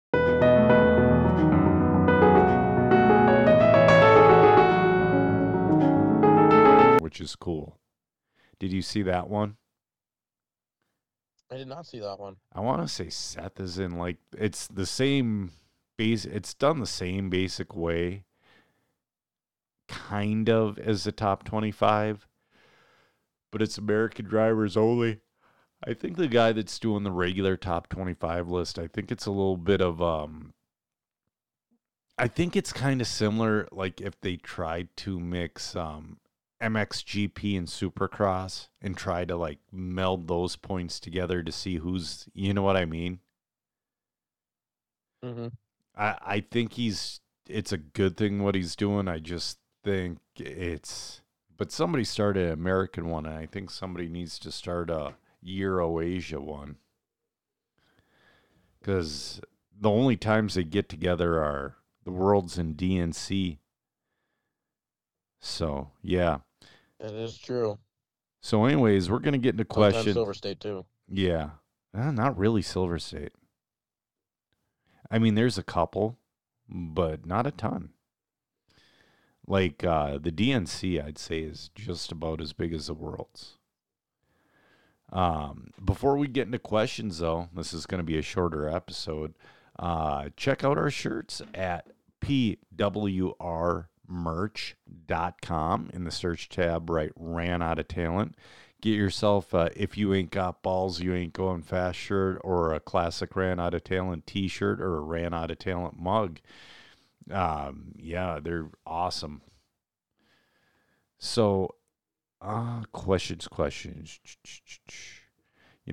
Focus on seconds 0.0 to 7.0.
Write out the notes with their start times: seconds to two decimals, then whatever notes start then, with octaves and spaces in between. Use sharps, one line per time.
0.14 E1 B4
0.28 B2
0.41 B2 D#5
0.56 A3
0.69 E1 B4
0.83 E1
0.97 B2
1.10 E2
1.24 F#3
1.38 D#3
1.52 F#2
1.66 F#2
1.80 B3
1.94 F#2
2.07 B3 B4
2.22 F#3 G#4
2.35 C#2 F#4
2.50 B2
2.63 B2
2.77 B2
2.90 A3 F#4
3.05 A3 G#4
3.18 B2
3.28 C#5
3.33 B2
3.46 A1 D#5
3.60 A1 E5
3.74 E3 C#5
3.88 A1 C#5
4.02 A1 A4
4.16 A1 G#4
4.29 A1 F#4
4.43 A1 G#4
4.57 A1 F#4
4.71 F#3
4.85 F#3
4.99 A1
5.12 C#4
5.26 G#2
5.40 C#4
5.54 F#3
5.68 D#3
5.81 C#4
5.96 G#2
6.09 A3
6.23 D#3 G#4
6.37 D#3 A4
6.51 A3 A4
6.65 C#4 G#4
6.79 B2 A4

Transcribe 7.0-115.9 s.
which is cool. Did you see that one? I did not see that one. I want to say Seth is in like it's the same base it's done the same basic way kind of as the top 25 but it's American drivers only. I think the guy that's doing the regular top 25 list, I think it's a little bit of um I think it's kind of similar like if they tried to mix um MXGP and Supercross and try to like meld those points together to see who's you know what I mean? Mm-hmm. I I think he's it's a good thing what he's doing. I just think it's but somebody started an American one and I think somebody needs to start a Euro Asia one. Cuz the only times they get together are the worlds in DNC. So, yeah. It is true. So anyways, we're going to get into Sometimes question. Silver State too. Yeah. Uh, not really Silver State. I mean, there's a couple, but not a ton. Like uh, the DNC, I'd say, is just about as big as the Worlds. Um, before we get into questions, though, this is going to be a shorter episode. Uh, check out our shirts at pwrmerch.com in the search tab, right? Ran out of talent get yourself uh, if you ain't got balls you ain't going fast shirt or a classic ran out of talent t-shirt or a ran out of talent mug um, yeah they're awesome so uh questions questions you